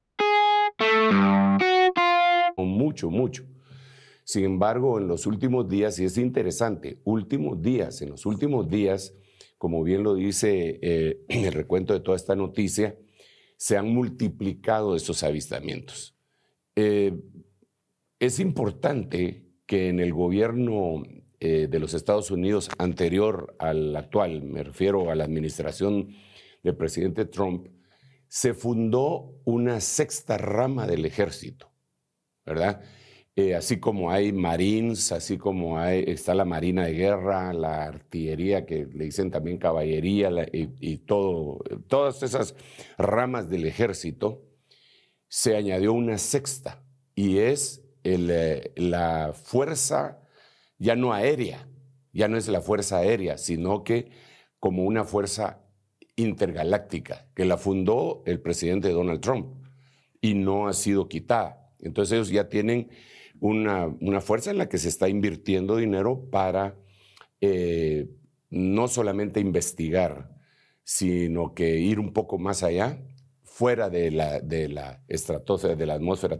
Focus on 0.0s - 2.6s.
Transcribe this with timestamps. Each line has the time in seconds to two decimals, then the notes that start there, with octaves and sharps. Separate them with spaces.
0.20 G#4
0.81 A3
1.11 G2
1.61 F#4
1.97 F4